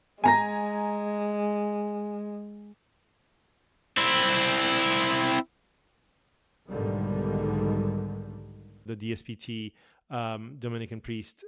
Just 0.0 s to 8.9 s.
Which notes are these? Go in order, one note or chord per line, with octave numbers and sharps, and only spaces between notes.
G#3 G#5 A#5 A#6
C4 E4
B1 G#2 D3 D#3 G3